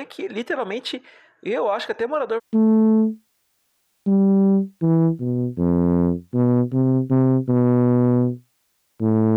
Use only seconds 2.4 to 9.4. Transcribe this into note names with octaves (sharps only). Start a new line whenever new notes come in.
A3
G3
E3
B2
F2
B2
C3
C3
B2
A2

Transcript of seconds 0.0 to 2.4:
que literalmente, eu acho que até morador